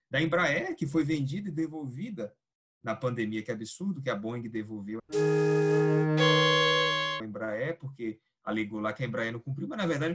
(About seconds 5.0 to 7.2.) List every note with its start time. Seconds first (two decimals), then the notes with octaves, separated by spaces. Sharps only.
5.13 D#3 G#4
6.18 B4 C#5 C6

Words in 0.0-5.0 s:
da Embraer, que foi vendida e devolvida na pandemia, que é absurdo, que a Boeing devolveu